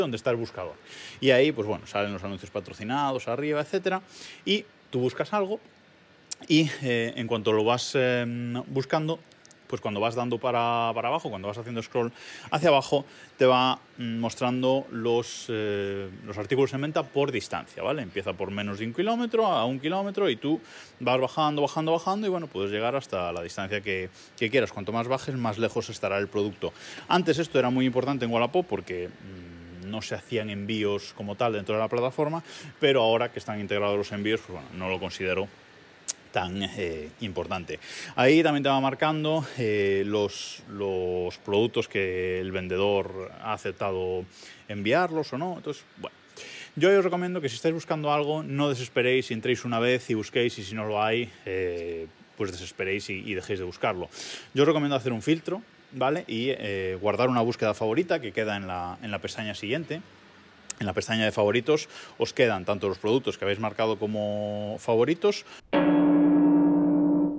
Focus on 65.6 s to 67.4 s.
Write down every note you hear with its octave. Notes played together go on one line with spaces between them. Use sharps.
D3 D#3 F3 F#3 D4 C#5